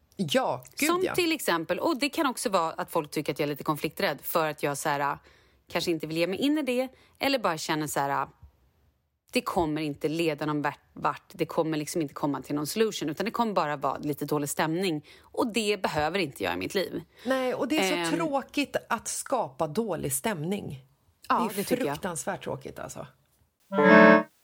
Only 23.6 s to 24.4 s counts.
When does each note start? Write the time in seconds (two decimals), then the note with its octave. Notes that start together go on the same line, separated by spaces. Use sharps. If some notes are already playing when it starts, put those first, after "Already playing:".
23.72 G3
23.77 D3
23.81 F#3
23.86 D#4
23.90 A3